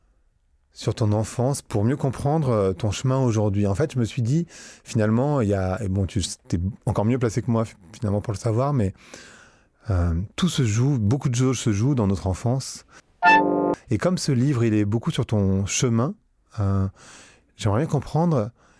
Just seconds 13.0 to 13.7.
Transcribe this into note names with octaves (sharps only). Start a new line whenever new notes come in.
G1 G2 F3 F5 A5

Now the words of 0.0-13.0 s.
sur ton enfance pour mieux comprendre euh, ton chemin aujourd'hui. En fait, je me suis dit, finalement, il y a, et bon, tu es encore mieux placé que moi, finalement, pour le savoir, mais euh, tout se joue, beaucoup de choses se jouent dans notre enfance.